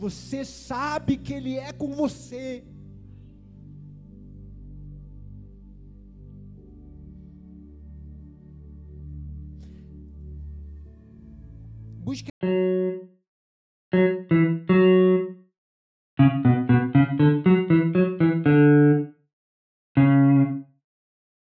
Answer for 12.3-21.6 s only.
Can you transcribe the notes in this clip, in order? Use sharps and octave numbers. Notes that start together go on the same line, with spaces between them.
F#3
F#3
E3
F#3
C#3
B2
B2
C#3
D3
F#3
E3
F#3
E3
D3
C#3